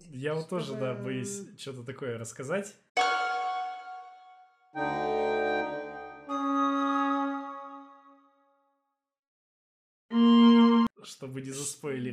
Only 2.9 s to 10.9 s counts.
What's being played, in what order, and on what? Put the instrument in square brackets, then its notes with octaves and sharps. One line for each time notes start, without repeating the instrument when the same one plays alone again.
[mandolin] F#5 C#6 F6
[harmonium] D2 D3 D#4 G5
[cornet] C#4 [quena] D#6
[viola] A#3 C6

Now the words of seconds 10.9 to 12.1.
чтобы не заспойлерить.